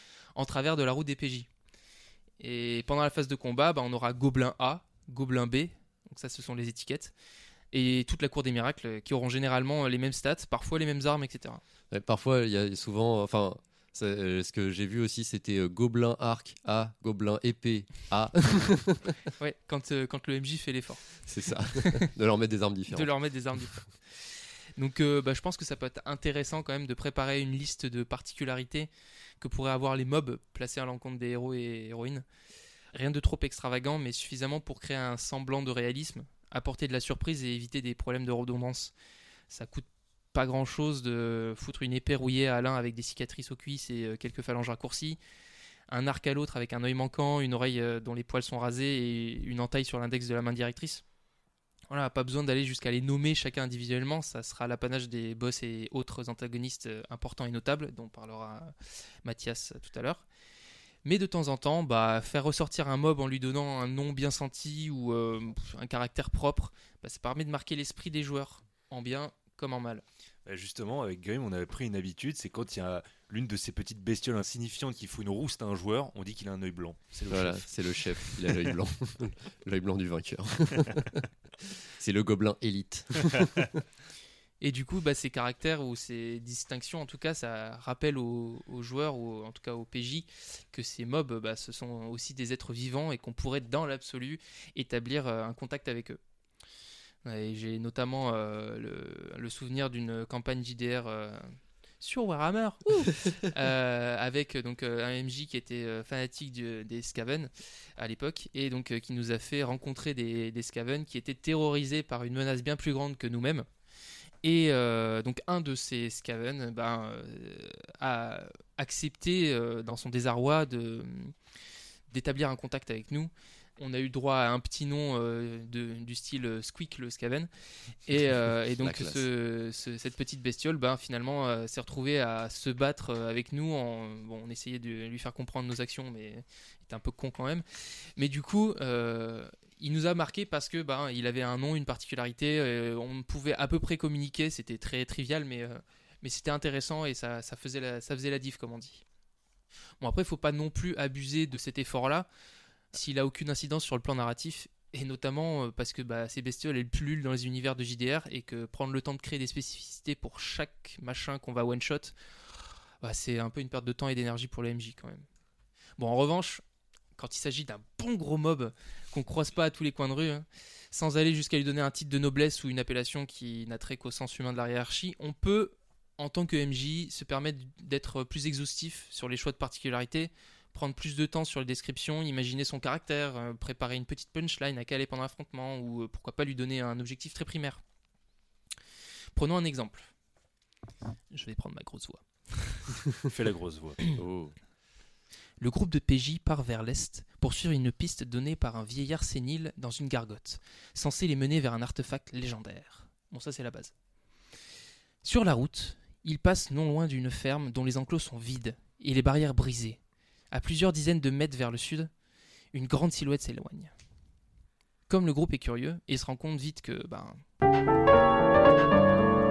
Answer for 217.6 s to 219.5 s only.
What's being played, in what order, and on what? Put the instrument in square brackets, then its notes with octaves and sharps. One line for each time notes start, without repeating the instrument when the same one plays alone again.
[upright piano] C#3 G4
E2 A4
C#5
A#3 A#4
E3
D5
D3 C#5
G2 D5
A3